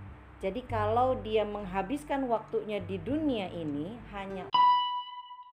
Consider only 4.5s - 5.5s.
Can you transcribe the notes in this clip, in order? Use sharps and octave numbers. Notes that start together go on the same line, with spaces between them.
B5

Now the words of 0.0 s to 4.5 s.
Jadi kalau dia menghabiskan waktunya di dunia ini hanya